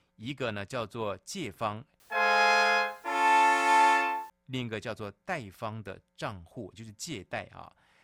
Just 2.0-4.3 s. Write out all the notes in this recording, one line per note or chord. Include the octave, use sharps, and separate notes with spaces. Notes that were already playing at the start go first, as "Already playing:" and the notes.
G#3 A4 C5 F5 G#5
C#4 F4 A4 A5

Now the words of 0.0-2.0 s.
一个呢叫做借方，